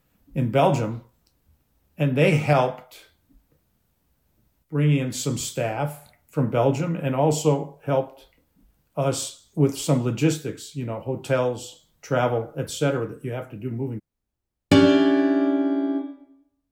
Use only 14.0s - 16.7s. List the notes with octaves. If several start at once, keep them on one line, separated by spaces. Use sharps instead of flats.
C#4 D4 E4 G4 D5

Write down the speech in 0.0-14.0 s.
in Belgium. And they helped bring in some staff from Belgium and also helped us with some logistics, you know, hotels, travel, etc., that you have to do moving